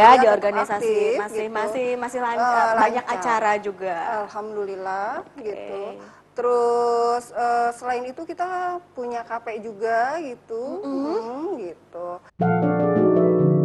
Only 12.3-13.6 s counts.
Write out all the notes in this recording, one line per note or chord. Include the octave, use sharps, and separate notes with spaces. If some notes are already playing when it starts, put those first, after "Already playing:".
A#2 F3 G3 A4 F5 F#5
C4 D4 A4 C#5 D5
G#4 D5
A3 D#4 F#4 D5
F3 D#4 B4 E5
D3 F3 C#4 D4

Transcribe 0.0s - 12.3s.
ya di tetap organisasi. aktif, masih gitu. masih masih lancar, banyak lancar. acara juga. Alhamdulillah gitu. Terus eh, selain itu kita punya KP juga gitu, Hmm, gitu.